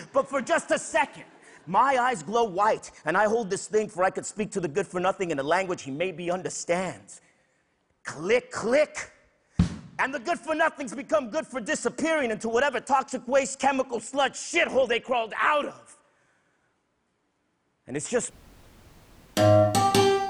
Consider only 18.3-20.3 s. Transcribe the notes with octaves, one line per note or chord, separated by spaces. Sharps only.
G#2
G4
G4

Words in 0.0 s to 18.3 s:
But for just a second, my eyes glow white, and I hold this thing for I could speak to the good for nothing in a language he maybe understands. Click, click. And the good for nothings become good for disappearing into whatever toxic waste, chemical sludge shithole they crawled out of. And it's just